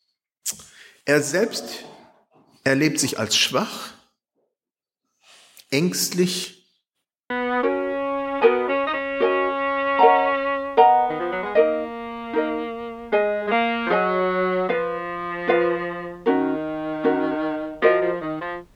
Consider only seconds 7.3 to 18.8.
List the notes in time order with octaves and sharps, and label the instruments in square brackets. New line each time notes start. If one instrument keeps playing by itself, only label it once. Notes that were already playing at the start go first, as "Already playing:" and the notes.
Already playing: [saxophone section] B3
[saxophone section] C#4 [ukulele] F#4 A#4 C#5
[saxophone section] B3 [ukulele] F#4 A#4 D#5 G#5
[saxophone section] C#4
D#4
C#4
[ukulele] F#4 A#4 D#5 G#5
A#4 D#5 F#5 A#5
[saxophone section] B3 [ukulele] A#4 D#5 F#5 A#5
[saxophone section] D#3
F3
F#3
G#3
[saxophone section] A#3 [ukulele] D#4 A#4 D#5
[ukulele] D#4 A#4 D#5
[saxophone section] G#3 [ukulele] G#4 D#5 G#5
[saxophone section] G#3
A#3
F3
[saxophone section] F#3 [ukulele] G#4 D#5 G#5
[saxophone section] F3 [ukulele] F4 B4 F5
[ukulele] F4 B4 F5
[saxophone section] D#3 [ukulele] C#4 F#4 A#4
[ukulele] C#4 F#4 A#4
[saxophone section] F3 [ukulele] F#4 A#4 D#5
[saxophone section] F3
D#3
F3